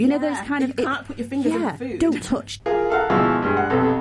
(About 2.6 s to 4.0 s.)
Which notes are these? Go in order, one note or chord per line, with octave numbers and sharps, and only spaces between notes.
F4 G#4 A#4
A4 F5 F#5 A#5
B2 E3 F3 G#3 E5 C#6
G2 G#3
F#5
B1 F2 C3 A4 B4